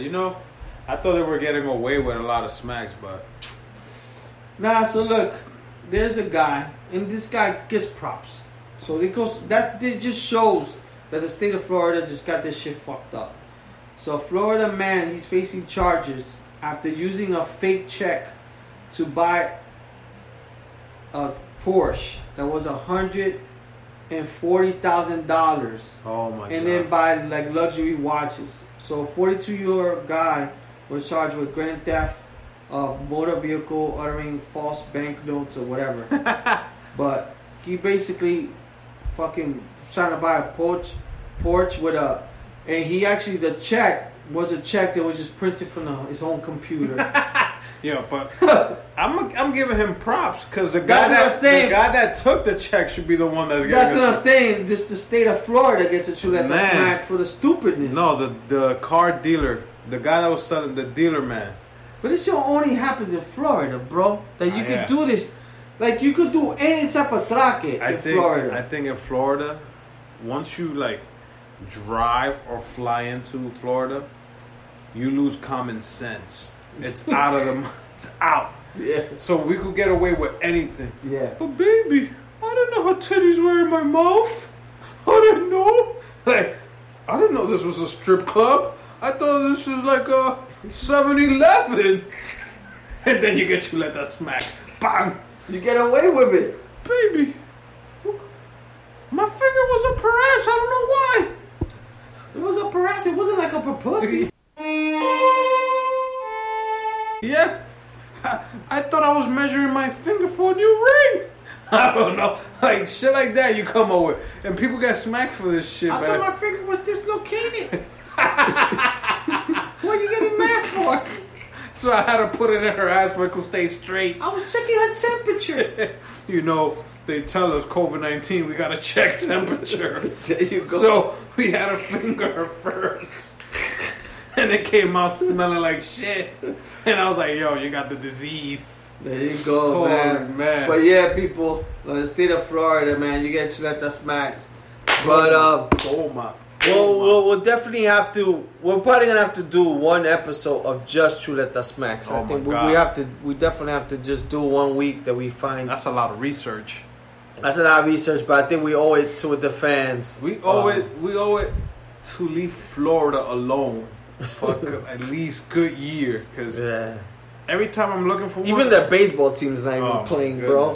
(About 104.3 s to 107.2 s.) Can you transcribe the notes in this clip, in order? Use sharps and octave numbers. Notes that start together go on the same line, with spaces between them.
D#4
C5
C5
A4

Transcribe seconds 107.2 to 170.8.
yeah. I, I thought I was measuring my finger for a new ring. I don't know. Like shit like that you come up with. And people get smacked for this shit, I man. thought my finger was dislocated. what are you getting mad for? So I had to put it in her ass for it could stay straight. I was checking her temperature. You know, they tell us COVID 19, we gotta check temperature. there you go. so we had to finger her first. And it came out smelling like shit. And I was like, yo, you got the disease. There you go, Oh, man. man. But yeah, people, the state of Florida, man, you get chuleta smacks. But uh, Oh my. We'll, we'll, we'll definitely have to. We're probably gonna have to do one episode of just chuleta smacks. I Oh think my we, we have to. We definitely have to just do one week that we find. That's a lot of research. That's a lot of research, but I think we owe it to the fans. We owe Um, it. We owe it to leave Florida alone for at least good year. Because Yeah. every time I'm looking for Even one, their baseball team's not even Oh, playing, bro.